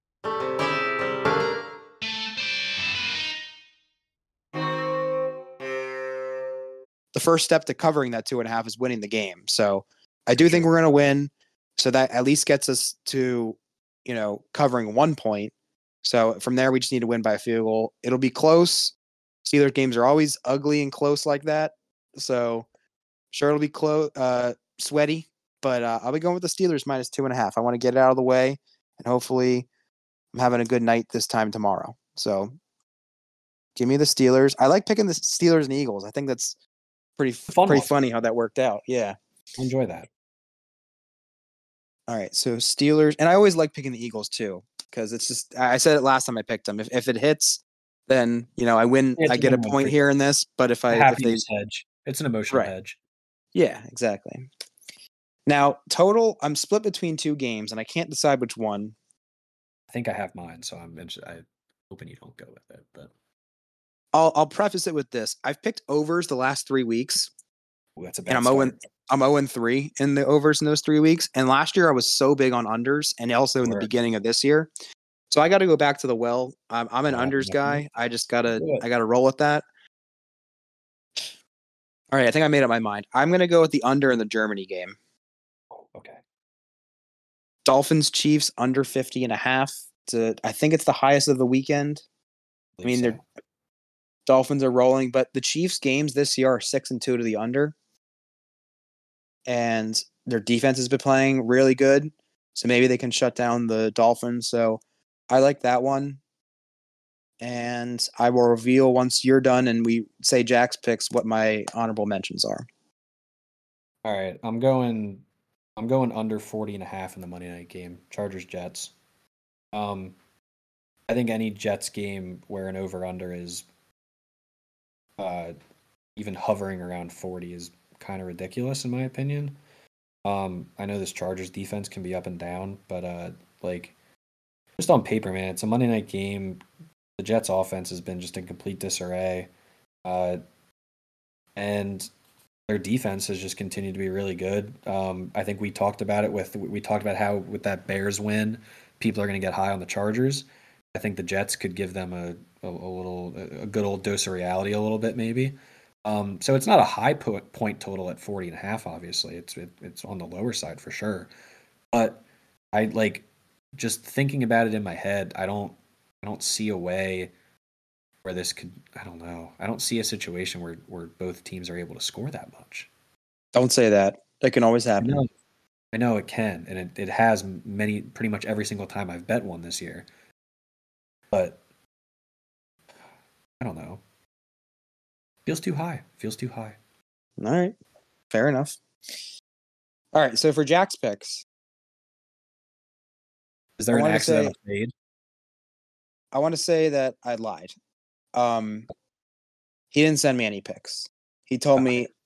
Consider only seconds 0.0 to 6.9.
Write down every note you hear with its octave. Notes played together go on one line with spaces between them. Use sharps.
G3 A3
C3
E4 G4 G#4 D5 E5
C3 G3
A3 A#3 D4 A#4 B4 F5
A#5
A3
C5 D5
G2 E4
A#3 B4
D#4
D#3 C4 F#4
C3